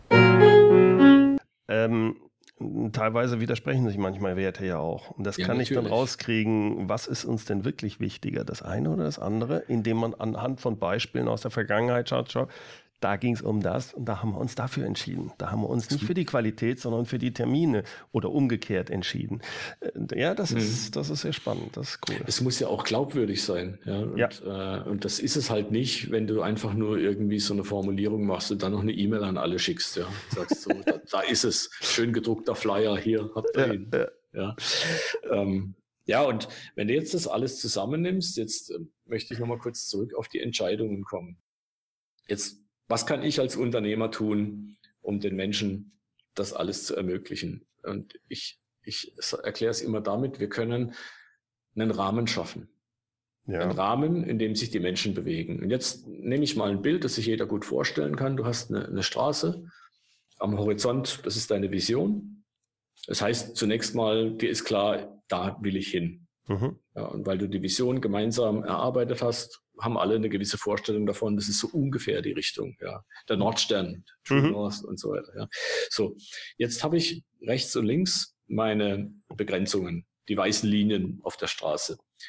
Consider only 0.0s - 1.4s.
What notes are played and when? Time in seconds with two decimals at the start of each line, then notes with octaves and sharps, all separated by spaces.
0.12 A#2 F#3 A#4
0.40 G#4
0.70 B2 F#3
0.98 C#4